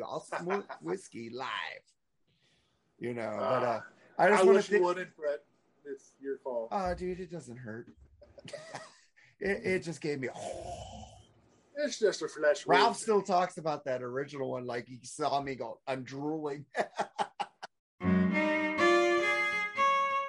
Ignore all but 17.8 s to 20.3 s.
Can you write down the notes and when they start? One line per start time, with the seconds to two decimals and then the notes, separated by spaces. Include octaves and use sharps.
18.01 F#2 G#3
18.32 G3 D#4
18.78 F4 D5
19.22 G#4
19.76 C#5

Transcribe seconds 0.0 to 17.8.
I'll smoke whiskey live. You know, but uh, I I, just want wish to. you wouldn't, but it's your call. Oh, dude, it doesn't hurt. it, it just gave me. It's just a flesh. Ralph still talks about that original one, like he saw me go, I'm drooling.